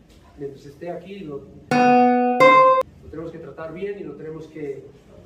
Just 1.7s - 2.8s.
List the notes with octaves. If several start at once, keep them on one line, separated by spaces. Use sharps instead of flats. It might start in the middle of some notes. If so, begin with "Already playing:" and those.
B3
C5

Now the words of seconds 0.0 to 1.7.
Mientras esté aquí lo,